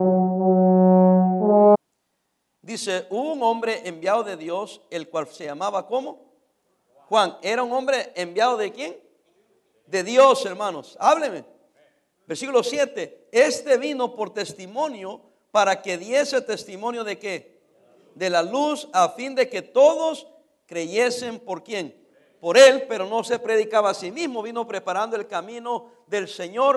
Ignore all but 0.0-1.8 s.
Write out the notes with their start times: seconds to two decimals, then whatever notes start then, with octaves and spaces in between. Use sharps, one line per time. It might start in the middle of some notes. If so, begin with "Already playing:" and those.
Already playing: F#3
0.38 F#3
1.42 G#3